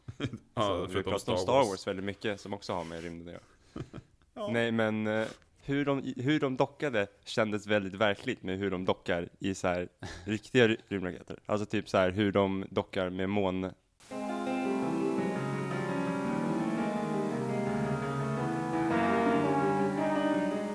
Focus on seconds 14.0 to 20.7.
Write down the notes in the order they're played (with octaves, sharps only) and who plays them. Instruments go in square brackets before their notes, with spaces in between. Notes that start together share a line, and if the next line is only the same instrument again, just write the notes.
[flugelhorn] G#3 [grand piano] C4
[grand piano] F4
C4
[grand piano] G3 [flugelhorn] A3
[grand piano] E3
G3
[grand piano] F#3 [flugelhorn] G#3
[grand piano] C#3
F#3
[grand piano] F3 [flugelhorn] G3
[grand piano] C#4
F3
D#2
E3
A3
[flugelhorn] G#3 [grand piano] A#3
[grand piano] D#3
G3
[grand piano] C3 [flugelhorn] A#3
[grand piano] G#3
D2
C#3
C#3
A3
[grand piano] E3 [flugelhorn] B3
[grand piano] E3
E2
[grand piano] F#2 [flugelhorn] A#3
[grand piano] G3
D3
[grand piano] G3 [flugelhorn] C#4
[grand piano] G3
G3
[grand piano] D4 [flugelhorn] D#4
[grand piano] D4
F#3
G#3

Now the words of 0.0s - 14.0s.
Så Ja, vi förutom pratat om Star Wars väldigt mycket som också har med rymden att göra. Nej men eh, hur de, hur de dockade kändes väldigt verkligt med hur de dockar i så här riktiga ry- rymdraketer. Alltså typ så här hur de dockar med mån,